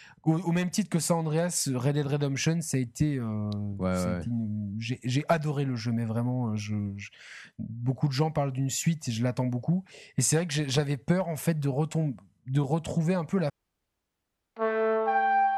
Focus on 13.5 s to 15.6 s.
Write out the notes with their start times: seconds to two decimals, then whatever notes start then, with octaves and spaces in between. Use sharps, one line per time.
14.59 A3
15.07 G5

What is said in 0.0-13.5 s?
au, même titre que San Andreas, Red Dead Redemption, ça a été. Euh, j'ai adoré le jeu, mais vraiment, euh, je, beaucoup de gens parlent d'une suite et je l'attends beaucoup. Et c'est vrai que j'avais peur en fait de retomber de retrouver un peu la